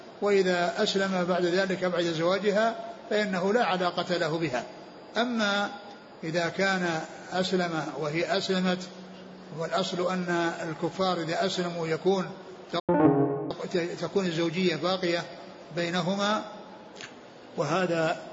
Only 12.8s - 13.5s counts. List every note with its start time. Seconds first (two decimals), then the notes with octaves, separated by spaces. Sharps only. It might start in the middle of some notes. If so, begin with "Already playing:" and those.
12.89 F3
12.94 D4
12.99 D#3
13.05 C#3